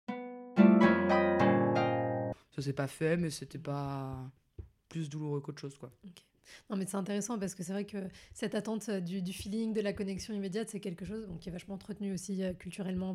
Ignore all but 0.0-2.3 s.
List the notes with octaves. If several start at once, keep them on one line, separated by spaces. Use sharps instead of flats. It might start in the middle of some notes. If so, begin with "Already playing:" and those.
B3
F3 G3 A3 E4 F4 D5
F2 F3 A#3 C#5 B5
D#5 G5 B5 D#6
G2 A#2 D3 C#4 C5
D#5 F5 G5